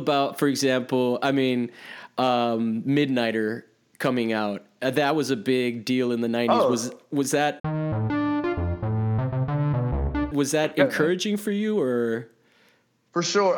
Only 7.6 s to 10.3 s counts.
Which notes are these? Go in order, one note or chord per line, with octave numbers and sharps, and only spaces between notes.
D#3
A2
D4
F4
F2
A2
C3
C3
D3
B2
C#2
D4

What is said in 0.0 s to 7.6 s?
about, for example, I mean, um, Midnighter coming out? Uh, that was a big deal in the '90s. Oh. Was was that